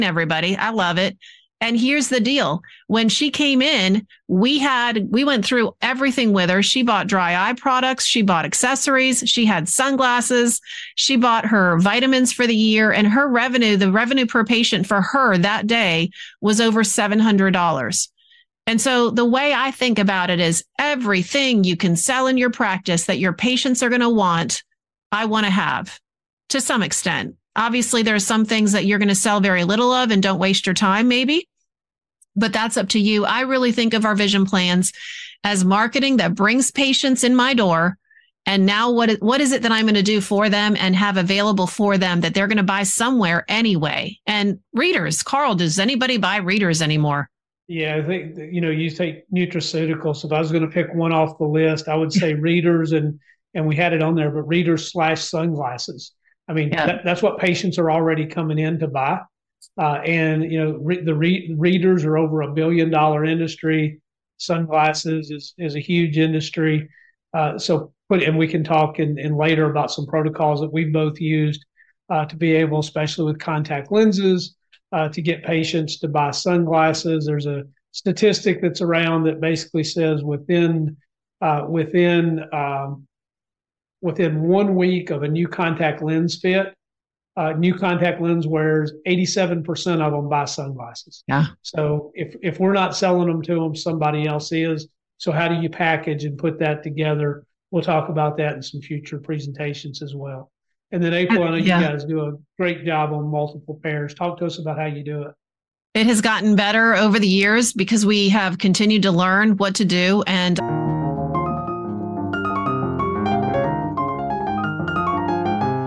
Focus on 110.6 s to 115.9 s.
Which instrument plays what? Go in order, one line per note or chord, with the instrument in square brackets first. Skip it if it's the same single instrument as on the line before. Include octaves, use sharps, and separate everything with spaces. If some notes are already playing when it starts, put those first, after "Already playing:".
Already playing: [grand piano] A#2 A#5
D#3
D#2
C#3
D#2
F3 C6
D#6
A#2
D#6
F3 D#6
G#2
F3
G2
G3 F6
D#6
G2
C#6
C3 D#6
F2
G3 C#6
G#2
G5
C3 F5
G5
C#2
C#5
D#3 A#5
G2
C#3 C6
C6
C#2 F5
G3 G#5
G#5
G#2 G5
D#6
D#3 F6
F2
F6
F3 D#6
C#6
G2 A#5
F3 G#5
G#2 G5
C3 G#5